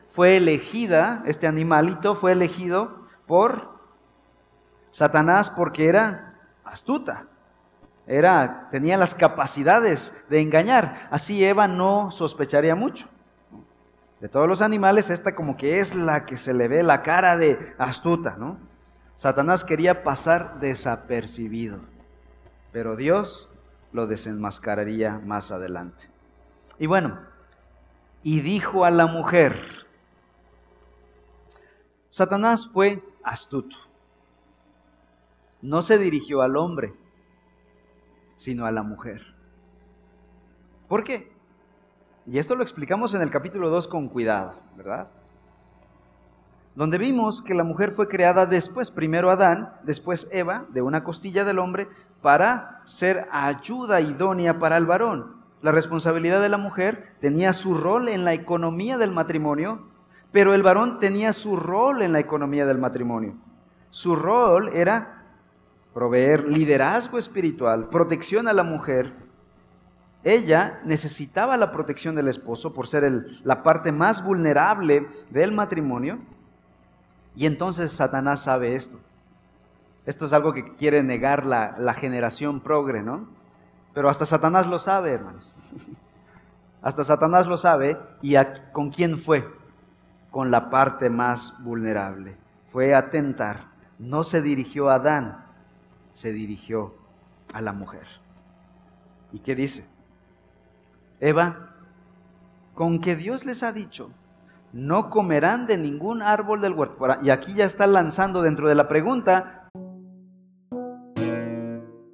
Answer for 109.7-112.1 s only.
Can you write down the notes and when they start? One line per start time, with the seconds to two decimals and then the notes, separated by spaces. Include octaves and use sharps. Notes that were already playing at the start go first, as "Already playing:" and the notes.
109.75 F#3
110.72 B3
111.16 A#2 E3 C#4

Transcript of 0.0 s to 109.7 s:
fue elegida, este animalito fue elegido por Satanás porque era astuta. Era, tenía las capacidades de engañar. Así Eva no sospecharía mucho. De todos los animales, esta como que es la que se le ve la cara de astuta, ¿no? Satanás quería pasar desapercibido, pero Dios lo desenmascararía más adelante. Y bueno, y dijo a la mujer, Satanás fue astuto. No se dirigió al hombre, sino a la mujer. ¿Por qué? Y esto lo explicamos en el capítulo 2 con cuidado, ¿verdad? donde vimos que la mujer fue creada después, primero Adán, después Eva, de una costilla del hombre, para ser ayuda idónea para el varón. La responsabilidad de la mujer tenía su rol en la economía del matrimonio, pero el varón tenía su rol en la economía del matrimonio. Su rol era proveer liderazgo espiritual, protección a la mujer. Ella necesitaba la protección del esposo por ser la parte más vulnerable del matrimonio. Y entonces Satanás sabe esto. Esto es algo que quiere negar la, generación progre, ¿no? Pero hasta Satanás lo sabe, hermanos. Hasta Satanás lo sabe. ¿Y con quién fue? Con la parte más vulnerable. Fue a tentar. No se dirigió a Adán, se dirigió a la mujer. ¿Y qué dice? Eva, con que Dios les ha dicho, no comerán de ningún árbol del huerto. Y aquí ya está lanzando dentro de la pregunta